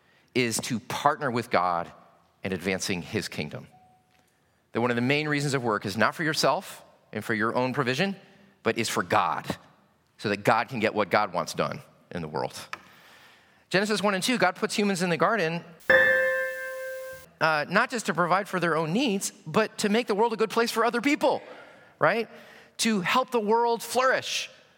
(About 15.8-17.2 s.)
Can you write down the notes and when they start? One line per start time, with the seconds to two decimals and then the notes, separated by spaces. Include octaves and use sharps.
15.90 C5 A6 A#6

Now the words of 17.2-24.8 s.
uh, not just to provide for their own needs, but to make the world a good place for other people, right? To help the world flourish,